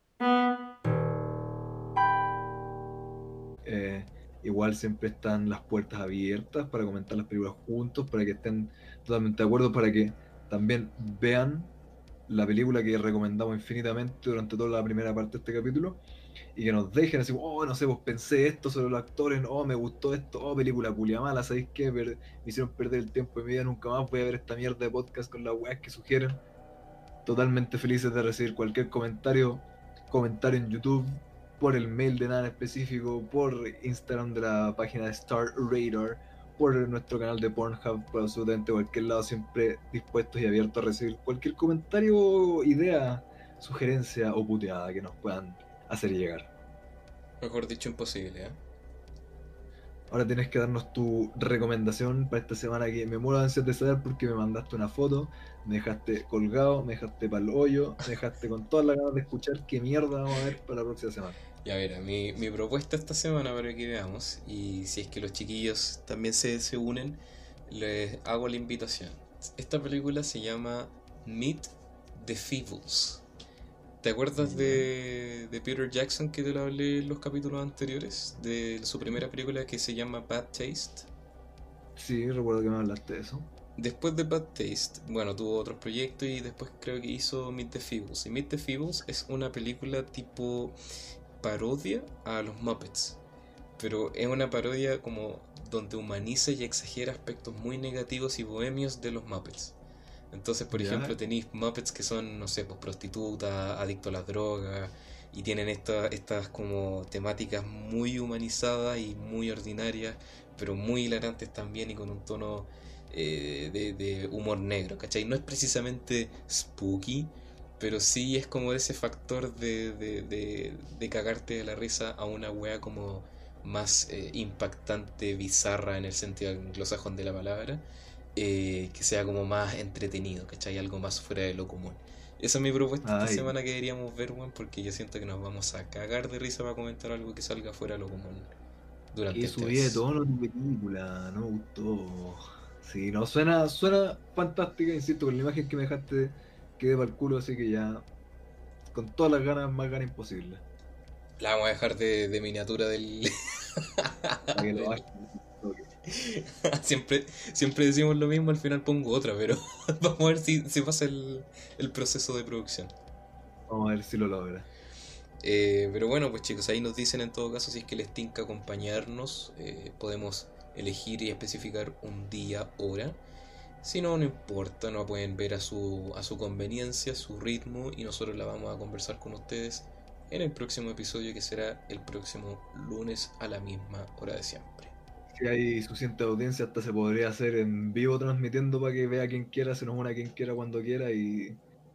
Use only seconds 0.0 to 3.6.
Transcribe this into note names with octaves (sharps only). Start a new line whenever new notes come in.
B3
D#1
G5 B5 G6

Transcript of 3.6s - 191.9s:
igual siempre están las puertas abiertas para comentar las películas juntos, para que estén totalmente de acuerdo, para que también vean la película que recomendamos infinitamente durante toda la primera parte de este capítulo y que nos dejen así, oh, no sé, pues pensé esto sobre los actores, oh, me gustó esto, oh, película culia mala, ¿sabéis qué? Me hicieron perder el tiempo de mi vida, nunca más voy a ver esta mierda de podcast con las weas que sugieren. Totalmente felices de recibir cualquier comentario, comentario en YouTube, por el mail de nada en específico, por Instagram de la página de Star Radar, por nuestro canal de Pornhub, por absolutamente cualquier lado, siempre dispuestos y abiertos a recibir cualquier comentario, idea, sugerencia o puteada que nos puedan hacer llegar. Mejor dicho, imposible, ¿eh? Ahora tienes que darnos tu recomendación para esta semana que me muero de ansias de saber porque me mandaste una foto, me dejaste colgado, me dejaste para el hoyo, me dejaste con todas las ganas de escuchar qué mierda vamos a ver para la próxima semana. Ya verá, mi, mi propuesta esta semana para que veamos, y si es que los chiquillos también se, se unen, les hago la invitación. Esta película se llama Meet the Feebles. ¿Te acuerdas de, de Peter Jackson que te lo hablé en los capítulos anteriores? De su primera película que se llama Bad Taste. Sí, recuerdo que me hablaste de eso. Después de Bad Taste, bueno, tuvo otros proyectos y después creo que hizo Meet the Feebles. Y Meet the Feebles es una película tipo parodia a los Muppets. Pero es una parodia como donde humaniza y exagera aspectos muy negativos y bohemios de los Muppets. Entonces, por Ya. ejemplo, tenéis Muppets que son, no sé, pues prostitutas, adictos a las drogas, y tienen esta- estas como temáticas muy humanizadas y muy ordinarias, pero muy hilarantes también y con un tono eh, de, de humor negro, ¿cachai? No es precisamente spooky, pero sí es como ese factor de, de, de, de cagarte de la risa a una wea como más eh, impactante, bizarra en el sentido anglosajón de la palabra, eh, que sea como más entretenido, ¿cachai? Algo más fuera de lo común. Esa es mi propuesta esta semana que deberíamos ver, weón, porque yo siento que nos vamos a cagar de risa para comentar algo que salga fuera de lo común. Durante y este subí de tono tu película, no me gustó. Sí, no, suena, suena fantástica, insisto, con la imagen que me dejaste quedé para el culo, así que ya con todas las ganas, más ganas imposibles. La vamos a dejar de, miniatura del. siempre, siempre decimos lo mismo, al final pongo otra, pero vamos a ver si, si pasa el, el, proceso de producción. Vamos a ver si lo logra. Eh, pero bueno, pues chicos, ahí nos dicen en todo caso si es que les tinca acompañarnos. Eh, podemos elegir y especificar un día, hora. Si no, no importa, no pueden ver a su, a su conveniencia, su ritmo y nosotros la vamos a conversar con ustedes en el próximo episodio que será el próximo lunes a la misma hora de siempre. Si hay suficiente audiencia, hasta se podría hacer en vivo transmitiendo para que vea quien quiera, se nos una quien quiera cuando quiera y